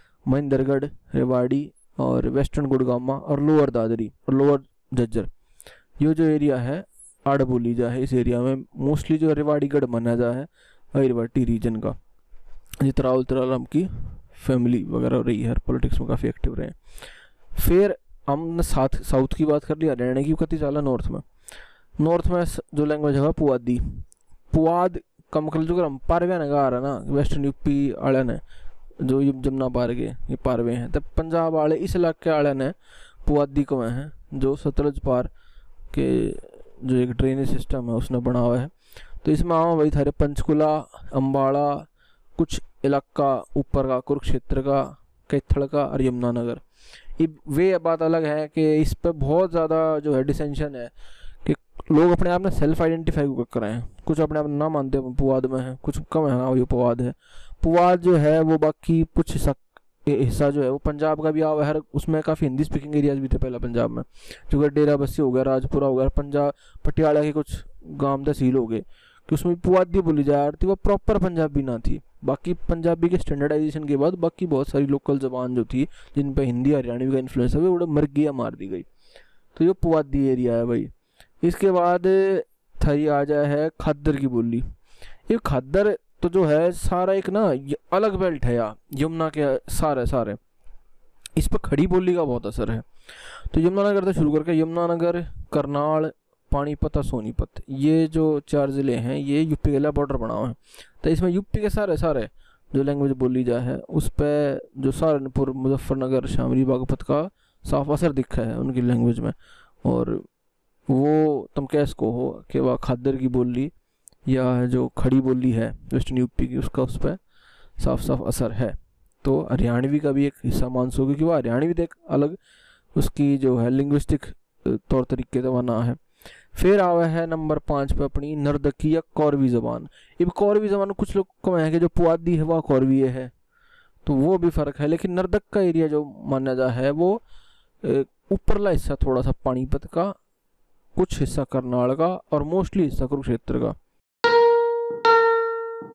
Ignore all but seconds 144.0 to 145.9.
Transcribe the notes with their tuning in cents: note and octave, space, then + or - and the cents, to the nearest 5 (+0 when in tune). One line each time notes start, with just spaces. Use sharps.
A#4 +10
A#4 -35